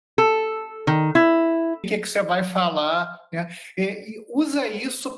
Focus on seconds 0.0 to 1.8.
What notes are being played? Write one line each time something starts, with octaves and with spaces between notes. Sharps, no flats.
A4
D#3
E4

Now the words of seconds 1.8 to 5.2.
o que, é que você vai falar. Né? E, e usa isso